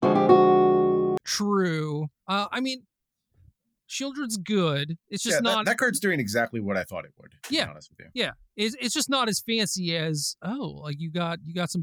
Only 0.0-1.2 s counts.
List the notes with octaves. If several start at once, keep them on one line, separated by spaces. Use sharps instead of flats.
F2 D3 F3 G#3 F#4
G4
F#4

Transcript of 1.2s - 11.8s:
True. Uh I mean Sheoldred's good. It's just yeah, that- not. that, card's doing exactly what I thought it would. To Yeah. be honest with you. yeah, it's, it's just not as fancy as oh, like you got you got some